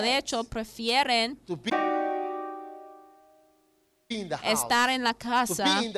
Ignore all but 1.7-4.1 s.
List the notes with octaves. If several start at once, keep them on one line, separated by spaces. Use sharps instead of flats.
D#4 F#4 G4 D5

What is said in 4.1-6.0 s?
estar en la casa,